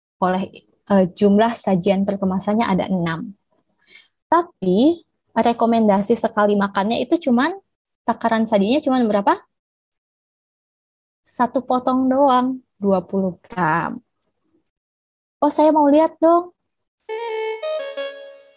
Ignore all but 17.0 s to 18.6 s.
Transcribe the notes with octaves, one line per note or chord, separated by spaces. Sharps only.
A4
A#4
A4
D#5
C#5
C#5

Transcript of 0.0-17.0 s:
Oleh uh, jumlah sajian perkemasannya ada enam. Tapi rekomendasi sekali makannya itu cuman takaran sajinya cuman berapa? Satu potong doang, 20 gram. Oh, saya mau lihat dong.